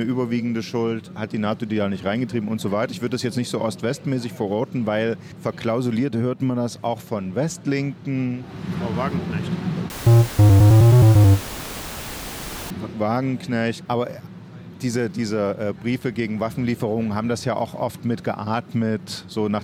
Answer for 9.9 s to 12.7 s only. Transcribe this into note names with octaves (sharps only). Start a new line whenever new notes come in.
A#2
G#2
G2
G#2
A2
A#2
B2
A2
G#2
G2